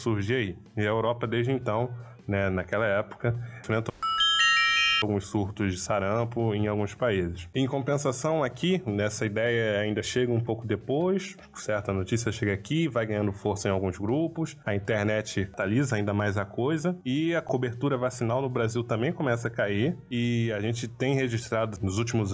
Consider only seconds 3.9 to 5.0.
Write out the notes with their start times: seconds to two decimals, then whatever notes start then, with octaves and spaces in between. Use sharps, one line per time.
4.03 E6
4.18 G#6 G7
4.39 A#6 F7
4.57 D7
4.77 D#7